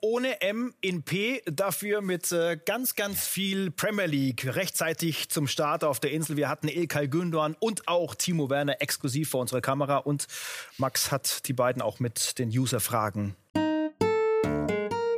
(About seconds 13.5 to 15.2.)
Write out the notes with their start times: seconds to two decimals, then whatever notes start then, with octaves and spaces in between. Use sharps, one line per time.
13.55 D#4
14.01 A4
14.44 D2
14.68 G#3
14.91 A#4